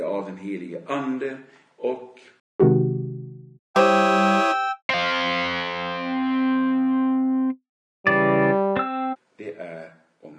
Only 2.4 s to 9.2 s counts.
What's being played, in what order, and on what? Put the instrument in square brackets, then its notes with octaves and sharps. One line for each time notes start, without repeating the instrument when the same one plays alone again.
[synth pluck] C3 D#3 G#3 F#4 G4
[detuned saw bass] G3 [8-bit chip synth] E4 C#5 D#6 [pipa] G4 C5 [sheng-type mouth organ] G5 E6
[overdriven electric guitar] C4 F5
[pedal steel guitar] C#3 E3 D5 [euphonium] G3
[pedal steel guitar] C4 E6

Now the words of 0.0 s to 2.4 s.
är av den helige Ande och